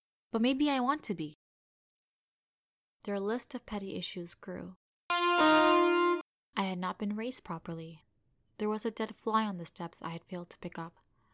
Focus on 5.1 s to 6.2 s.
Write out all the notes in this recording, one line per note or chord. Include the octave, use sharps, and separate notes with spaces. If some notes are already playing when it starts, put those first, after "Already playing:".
Already playing: F4
D#4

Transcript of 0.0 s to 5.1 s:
But maybe I want to be. Their list of petty issues grew.